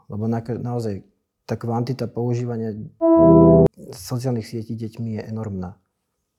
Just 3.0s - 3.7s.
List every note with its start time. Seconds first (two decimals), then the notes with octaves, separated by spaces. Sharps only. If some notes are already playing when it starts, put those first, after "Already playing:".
Already playing: E4
3.17 E2 C3 E3 G3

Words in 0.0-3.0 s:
Lebo na, naozaj tá kvantita používania